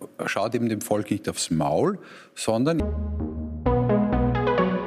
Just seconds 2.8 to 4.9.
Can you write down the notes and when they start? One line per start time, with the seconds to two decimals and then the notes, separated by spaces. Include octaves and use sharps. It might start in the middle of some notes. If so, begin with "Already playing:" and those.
Already playing: D#2 G#3
3.20 D#2
3.66 B1 B3
3.89 G#3
4.12 B1 B3
4.35 G#4
4.47 B4
4.58 F#3 C#5